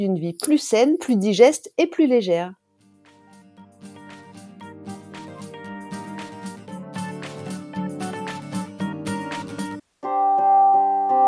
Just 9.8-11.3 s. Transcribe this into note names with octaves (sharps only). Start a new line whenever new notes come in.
D4 G4 C5
G3 D4 G4
G3 D4 G4
G3 C4 G4 D5